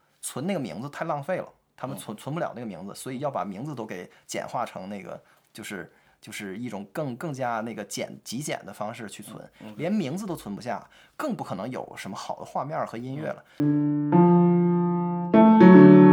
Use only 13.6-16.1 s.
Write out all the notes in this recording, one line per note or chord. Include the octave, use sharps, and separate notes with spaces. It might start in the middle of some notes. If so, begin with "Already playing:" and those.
Already playing: D3
F3
A3
F#3
D3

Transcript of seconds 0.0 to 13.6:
存那个名字太浪费了。他们存存不了那个名字，所以要把名字都给简化成那个，就是就是一种更更加那个简极简的方式去存，连名字都存不下，更不可能有什么好的画面和音乐了。